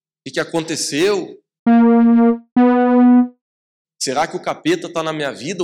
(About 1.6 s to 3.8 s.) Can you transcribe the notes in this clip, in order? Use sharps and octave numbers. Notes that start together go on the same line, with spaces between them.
A#3
B3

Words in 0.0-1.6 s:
o que aconteceu?